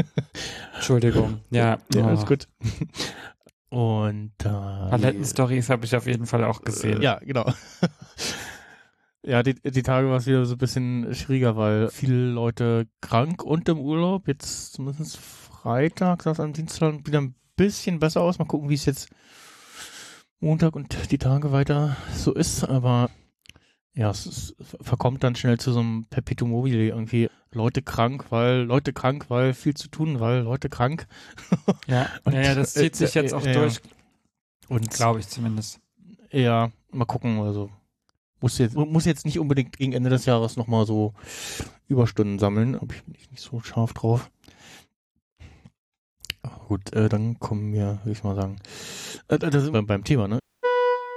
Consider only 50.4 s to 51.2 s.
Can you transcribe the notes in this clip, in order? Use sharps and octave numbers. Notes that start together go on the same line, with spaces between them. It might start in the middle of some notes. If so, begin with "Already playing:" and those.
B4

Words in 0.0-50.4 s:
Entschuldigung. Ja, ja oh. alles gut. Und äh, Palettenstories habe ich auf jeden Fall auch gesehen. Äh, ja, genau. ja, die, die Tage war es wieder so ein bisschen schwieriger, weil viele Leute krank und im Urlaub. Jetzt zumindest Freitag, es am Dienstag wieder ein bisschen besser aus. Mal gucken, wie es jetzt Montag und die Tage weiter so ist. Aber ja, es ist, verkommt dann schnell zu so einem Perpetuum mobile irgendwie. Leute krank, weil Leute krank, weil viel zu tun, weil Leute krank. Ja, Und, ja, ja, das zieht sich äh, jetzt auch äh, durch, Und glaube ich zumindest. Ja, mal gucken, also muss jetzt muss jetzt nicht unbedingt gegen Ende des Jahres noch mal so Überstunden sammeln, aber ich bin nicht nicht so scharf drauf. Gut, äh, dann kommen wir, würde ich mal sagen, äh, da sind wir beim Thema, ne?